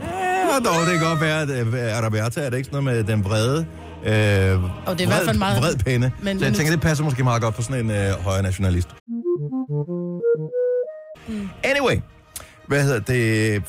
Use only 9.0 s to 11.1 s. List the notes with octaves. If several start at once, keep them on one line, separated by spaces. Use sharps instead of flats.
A#3
F4
D3
C4
D3
F3
A#4
D#3
B4
D#5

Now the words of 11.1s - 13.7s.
Mm. Anyway, hvad hedder det?